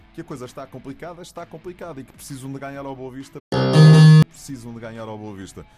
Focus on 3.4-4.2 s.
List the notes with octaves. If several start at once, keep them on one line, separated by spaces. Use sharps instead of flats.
C2
D#3
D#3